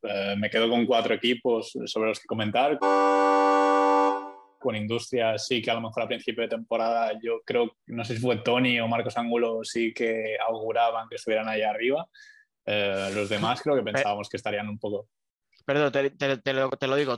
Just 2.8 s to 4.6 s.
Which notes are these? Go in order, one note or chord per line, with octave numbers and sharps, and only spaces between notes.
D4 G4 B4 C#6